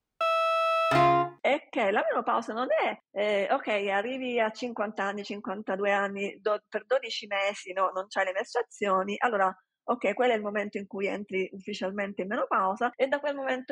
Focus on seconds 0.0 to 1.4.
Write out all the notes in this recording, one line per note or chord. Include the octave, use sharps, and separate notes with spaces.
E5
C#3 F4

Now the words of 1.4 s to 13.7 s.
è che la menopausa non è, eh, ok, arrivi a 50 anni, 52 anni, do, per 12 mesi no, non c'hai le mestruazioni, allora ok, quello è il momento in cui entri ufficialmente in menopausa e da quel momento